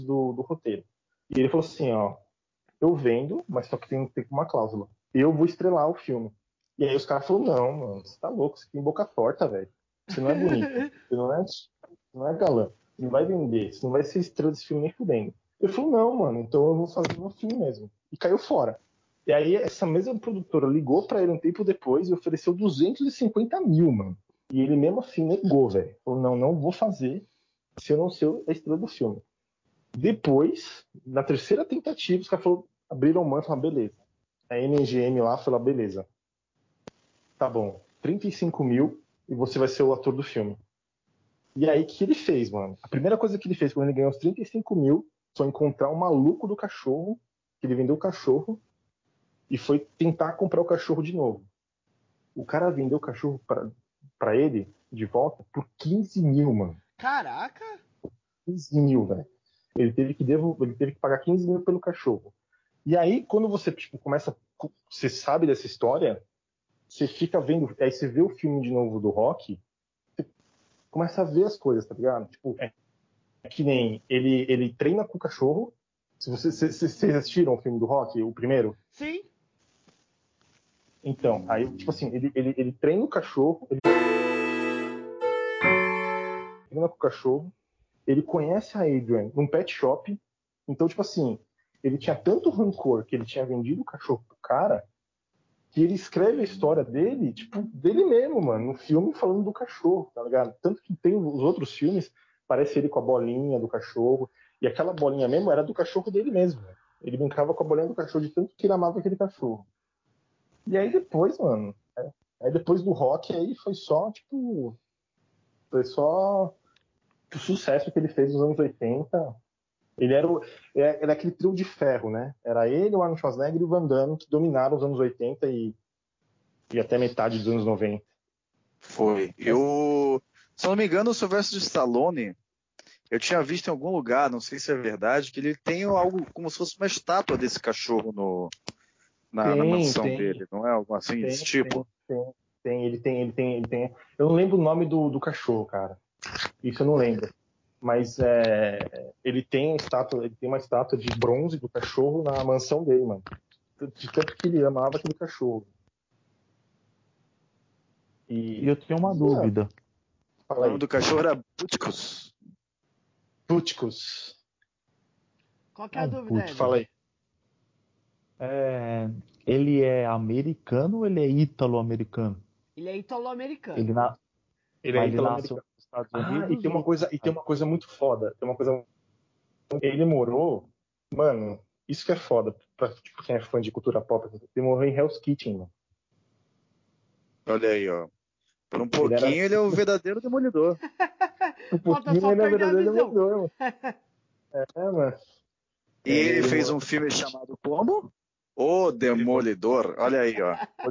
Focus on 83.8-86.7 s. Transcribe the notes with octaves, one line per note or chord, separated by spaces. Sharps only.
B2 E4 F4 A4 B4 A6
A4 B4
F#3 C6 A6 C7 D7